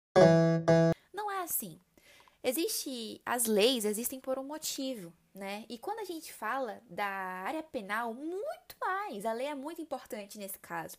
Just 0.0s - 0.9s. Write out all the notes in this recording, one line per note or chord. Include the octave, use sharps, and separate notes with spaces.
F#3
E3
E3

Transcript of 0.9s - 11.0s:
Não é assim. Existe as leis existem por um motivo, né? E quando a gente fala da área penal, muito mais. A lei é muito importante nesse caso.